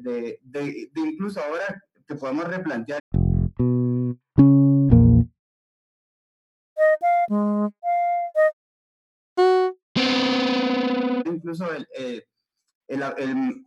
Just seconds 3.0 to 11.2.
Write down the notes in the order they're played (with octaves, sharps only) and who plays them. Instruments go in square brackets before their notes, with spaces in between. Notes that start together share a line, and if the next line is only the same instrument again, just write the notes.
[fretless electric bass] F1
B2
C#3 C#4
A#1 E2 A#2 A#3
[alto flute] D#5
F5
G#3
F5
D#5
[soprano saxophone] F#4
[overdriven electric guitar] B3 C4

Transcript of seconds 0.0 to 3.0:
de, de, incluso ahora que podemos replantear